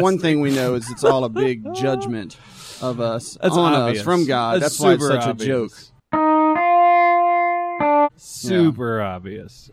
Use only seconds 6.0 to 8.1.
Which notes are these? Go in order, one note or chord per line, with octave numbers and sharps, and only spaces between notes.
D#4
F4
D4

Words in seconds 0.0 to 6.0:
One thing we know is it's all a big judgment of us That's on obvious. us from God. That's That's, why it's such a joke.